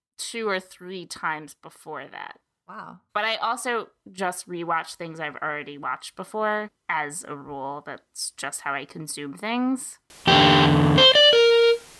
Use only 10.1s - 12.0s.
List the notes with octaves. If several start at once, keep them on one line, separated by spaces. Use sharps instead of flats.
E2 D3 G4
C5
D5
A#4